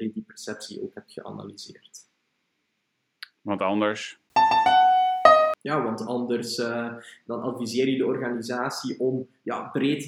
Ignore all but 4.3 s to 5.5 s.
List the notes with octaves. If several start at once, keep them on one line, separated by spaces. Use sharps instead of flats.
A5
A5
F#5
D#5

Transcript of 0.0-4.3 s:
je die perceptie ook hebt geanalyseerd. Want anders.